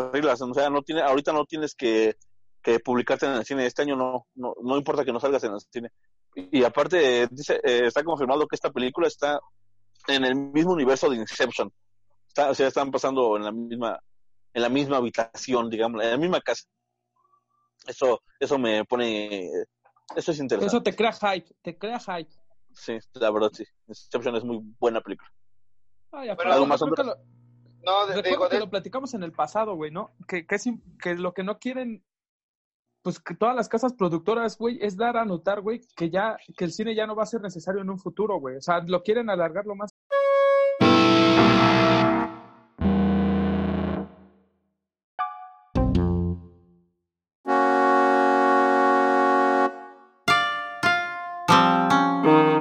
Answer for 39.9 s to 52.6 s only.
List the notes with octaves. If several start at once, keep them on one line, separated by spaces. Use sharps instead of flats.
C#5
B1 G2 A3 B3 E4 A4
C2 A#2 G3
E2 G3
F#5 G#5 D6
F#1 B1 C4
F2
A#3 C#4 F#4
D5 F5
F4 F5
F3 G3 C4
C#4
D#3 D#4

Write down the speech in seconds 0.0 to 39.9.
reglas, o sea, no tiene, ahorita no tienes que, que publicarte en el cine, este año no, no, no importa que no salgas en el cine. Y, y aparte, dice, eh, está confirmado que esta película está en el mismo universo de Inception. Está, o sea, están pasando en la misma, en la misma habitación, digamos, en la misma casa. Eso, eso me pone, eso es interesante. Eso te crea hype, te crea hype. Sí, la verdad sí. Inception es muy buena película. Ay, Bueno, aparte, ¿algo más, creo que lo- No, de- Recuerdo digo, que de- lo platicamos en el pasado, güey, ¿no? Que, que, es que lo que no quieren, pues que todas las casas productoras, güey, es dar a notar, güey, que ya, que el cine ya no va a ser necesario en un futuro, güey. O sea, lo quieren alargar lo más